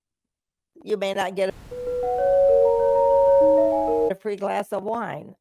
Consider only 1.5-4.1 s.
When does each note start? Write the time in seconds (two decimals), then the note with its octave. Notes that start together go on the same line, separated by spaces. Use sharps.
1.71 B4
1.87 B4
2.03 F#5
2.18 C#5
2.33 C#5
2.48 A#4
2.65 A#5
2.80 C#5
2.95 A#5
3.10 C#5
3.26 C#5
3.41 D#4
3.57 E5
3.72 G#5
3.88 A#4